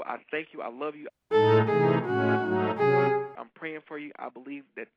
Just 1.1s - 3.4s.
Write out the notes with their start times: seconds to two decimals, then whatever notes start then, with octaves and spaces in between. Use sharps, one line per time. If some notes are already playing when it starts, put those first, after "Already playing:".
1.32 A2 G#3 D#4 A4
1.68 C3 E3 A3 D#4 G#4
2.05 A2 G#3 C#4 F#4
2.42 G#2 F#3 A3 D#4
2.78 C3 F#3 C#4 G#4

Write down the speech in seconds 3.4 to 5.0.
I'm praying for you. I believe that